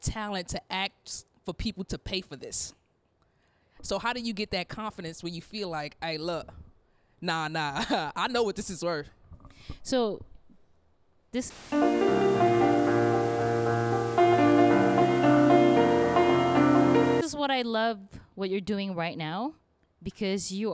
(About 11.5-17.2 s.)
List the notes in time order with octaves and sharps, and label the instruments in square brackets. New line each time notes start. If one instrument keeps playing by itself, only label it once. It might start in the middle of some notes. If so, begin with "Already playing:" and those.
[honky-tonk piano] D4
[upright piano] A#3 [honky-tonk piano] F4
[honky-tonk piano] G4
[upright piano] C2
[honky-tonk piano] G4
[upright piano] A#2
[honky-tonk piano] F4
[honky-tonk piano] D4 [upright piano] G4
[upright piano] A#2
G4
A#2
A#2
G4
[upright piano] A#2 [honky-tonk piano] F4
[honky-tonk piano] F4
D4
[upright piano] A#2
[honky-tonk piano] F4
[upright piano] C2
[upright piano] C3 [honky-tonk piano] F4
[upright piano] C3 [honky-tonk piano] D4
[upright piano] A#3 [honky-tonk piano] F4
[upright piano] F2 [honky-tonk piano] A#4
[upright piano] F2
[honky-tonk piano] F4
[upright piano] C3
[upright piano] C3 [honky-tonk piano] D4
[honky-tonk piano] F4
[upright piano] F2
[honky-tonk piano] A#4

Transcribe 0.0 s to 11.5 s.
talent to act for people to pay for this. So how do you get that confidence when you feel like, hey, look, nah, nah, I know what this is worth. So this